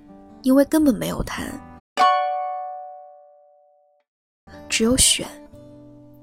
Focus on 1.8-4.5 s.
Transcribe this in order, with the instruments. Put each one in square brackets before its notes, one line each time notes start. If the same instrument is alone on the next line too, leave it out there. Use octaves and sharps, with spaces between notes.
[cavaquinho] D5 F#5 C#6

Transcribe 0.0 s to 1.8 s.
因为根本没有谈，